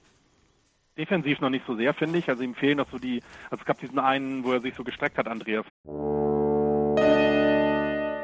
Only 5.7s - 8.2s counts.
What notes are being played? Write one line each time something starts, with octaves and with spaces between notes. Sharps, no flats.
D2
D4 D#5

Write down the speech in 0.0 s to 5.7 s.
Defensiv noch nicht so sehr, finde ich. Also ihm fehlen noch so die, also es gab diesen einen, wo er sich so gestreckt hat, Andreas.